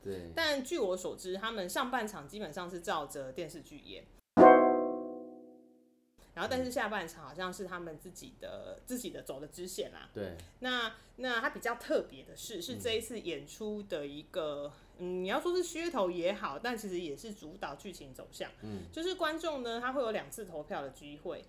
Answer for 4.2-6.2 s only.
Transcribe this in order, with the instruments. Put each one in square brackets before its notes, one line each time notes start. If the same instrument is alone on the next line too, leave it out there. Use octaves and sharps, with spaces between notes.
[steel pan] B3 D#4 E4 F#4 C5